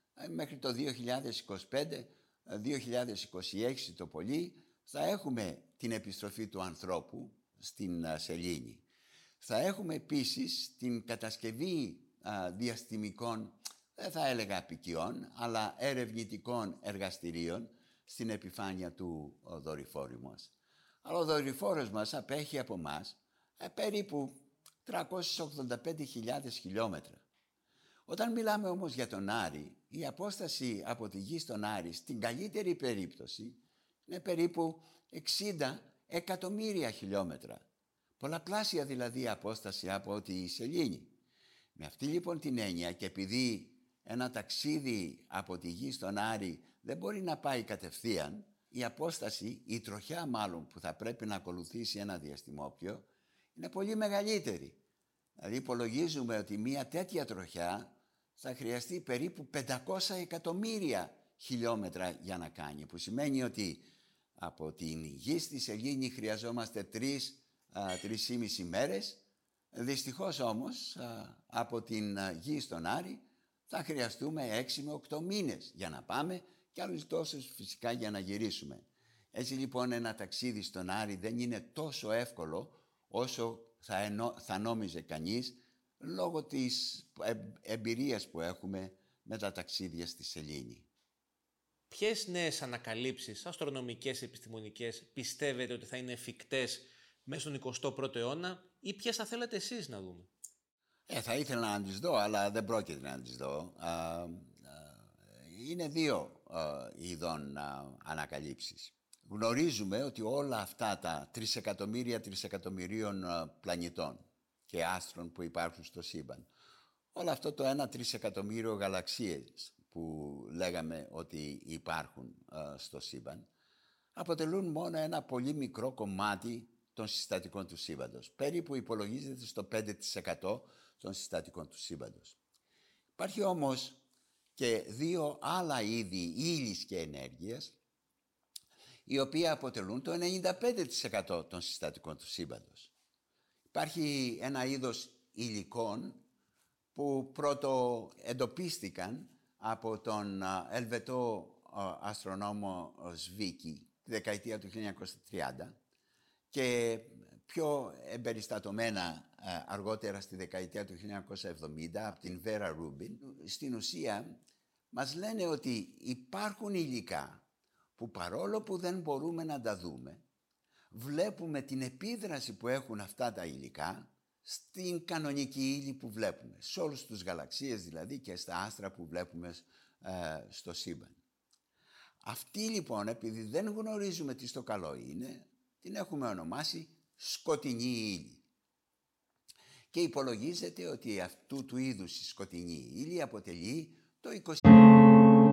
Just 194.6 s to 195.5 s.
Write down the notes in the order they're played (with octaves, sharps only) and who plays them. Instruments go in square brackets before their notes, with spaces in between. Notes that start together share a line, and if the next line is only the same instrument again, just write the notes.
[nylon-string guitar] C#3 A3 C4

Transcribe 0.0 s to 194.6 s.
ε, μέχρι το 2025, 2026 το πολύ θα έχουμε την επιστροφή του ανθρώπου στην ε, σελήνη. Θα έχουμε επίσης την κατασκευή διαστημικών, δεν θα έλεγα απικιών, αλλά ερευνητικών εργαστηρίων στην επιφάνεια του δορυφόρου μας. Αλλά ο δορυφόρος μας απέχει από μας ε, περίπου 385.000 χιλιόμετρα. Όταν μιλάμε όμως για τον Άρη, η απόσταση από τη γη στον Άρη στην καλύτερη περίπτωση είναι περίπου 60 εκατομμύρια χιλιόμετρα. Πολλαπλάσια δηλαδή απόσταση από τη Σελήνη. Με αυτή λοιπόν την έννοια και επειδή ένα ταξίδι από τη γη στον Άρη δεν μπορεί να πάει κατευθείαν, η απόσταση, η τροχιά μάλλον που θα πρέπει να ακολουθήσει ένα διαστημόπιο είναι πολύ μεγαλύτερη. Δηλαδή υπολογίζουμε ότι μια τέτοια τροχιά θα χρειαστεί περίπου 500 εκατομμύρια χιλιόμετρα για να κάνει. Που σημαίνει ότι από την γη στη Σελήνη χρειαζόμαστε τρεις, τρεις ή μέρες. Δυστυχώς όμως από την γη στον Άρη θα χρειαστούμε έξι με οκτώ μήνες για να πάμε και άλλους τόσους φυσικά για να γυρίσουμε. Έτσι λοιπόν ένα ταξίδι στον Άρη δεν είναι τόσο εύκολο όσο θα, ενώ, θα νόμιζε κανείς λόγω της εμπειρίας που έχουμε με τα ταξίδια στη Σελήνη. Ποιες νέες ανακαλύψεις αστρονομικές, επιστημονικές πιστεύετε ότι θα είναι εφικτές μέσα στον 21ο αιώνα ή ποιες θα θέλατε εσείς να δούμε; Ε, θα ήθελα να τις δω, αλλά δεν πρόκειται να τις δω. είναι δύο ειδών ανακαλύψεις γνωρίζουμε ότι όλα αυτά τα τρισεκατομμύρια τρισεκατομμυρίων ε, πλανητών και άστρων που υπάρχουν στο σύμπαν, όλο αυτό το ένα τρισεκατομμύριο γαλαξίες που λέγαμε ότι υπάρχουν ε, στο σύμπαν, αποτελούν μόνο ένα πολύ μικρό κομμάτι των συστατικών του σύμπαντος. Περίπου υπολογίζεται στο 5% των συστατικών του σύμπαντος. Υπάρχει όμως και δύο άλλα είδη ύλης και ενέργειας οι οποίοι αποτελούν το 95% των συστατικών του σύμπαντος. Υπάρχει ένα είδος υλικών που πρώτο εντοπίστηκαν από τον Ελβετό αστρονόμο Σβίκη τη δεκαετία του 1930 και πιο εμπεριστατωμένα αργότερα στη δεκαετία του 1970 από την Βέρα Ρούμπιν. Στην ουσία μας λένε ότι υπάρχουν υλικά που παρόλο που δεν μπορούμε να τα δούμε, βλέπουμε την επίδραση που έχουν αυτά τα υλικά στην κανονική ύλη που βλέπουμε, σε όλους τους γαλαξίες δηλαδή και στα άστρα που βλέπουμε ε, στο σύμπαν. Αυτή λοιπόν, επειδή δεν γνωρίζουμε τι στο καλό είναι, την έχουμε ονομάσει σκοτεινή ύλη. Και υπολογίζεται ότι αυτού του είδους η σκοτεινή ύλη αποτελεί το